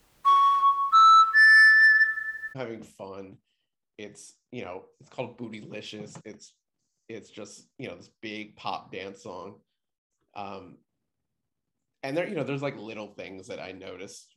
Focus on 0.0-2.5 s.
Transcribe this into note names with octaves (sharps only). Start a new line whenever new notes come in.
C#6
E6
A6